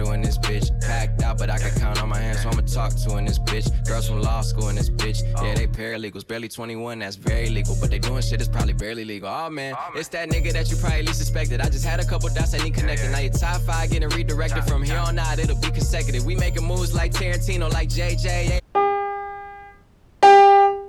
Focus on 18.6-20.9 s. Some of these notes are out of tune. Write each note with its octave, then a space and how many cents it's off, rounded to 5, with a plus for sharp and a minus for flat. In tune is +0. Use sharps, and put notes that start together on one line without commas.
G4 +45
G4 +25